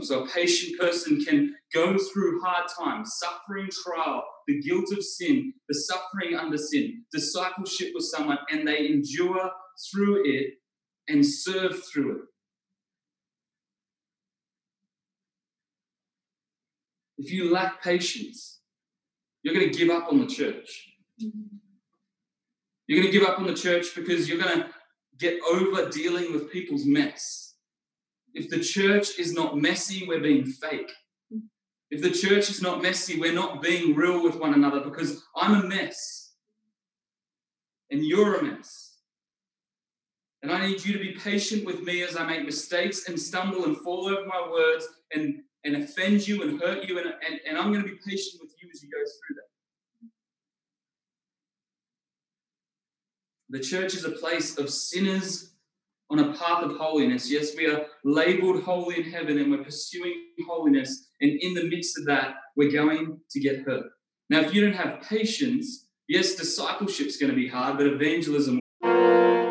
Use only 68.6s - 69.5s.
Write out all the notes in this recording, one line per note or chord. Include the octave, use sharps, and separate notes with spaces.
B2 F#3 A#3 F4 B4